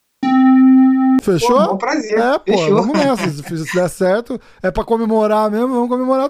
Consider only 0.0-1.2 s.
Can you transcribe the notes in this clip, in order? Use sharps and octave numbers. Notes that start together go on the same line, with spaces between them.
C4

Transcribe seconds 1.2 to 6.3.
Fechou? Pô, prazer. É, pô, Fechou. vamos nessa. Se der certo, é pra comemorar mesmo, vamos comemorar